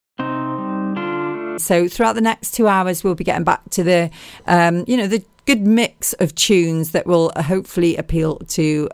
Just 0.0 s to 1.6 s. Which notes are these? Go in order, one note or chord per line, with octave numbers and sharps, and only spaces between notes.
C3 C4 D#4
G3
D3 D4 F4
A3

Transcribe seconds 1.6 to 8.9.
So throughout the next two hours, we'll be getting back to the um, Um, you know, the good mix of tunes that will uh, hopefully appeal to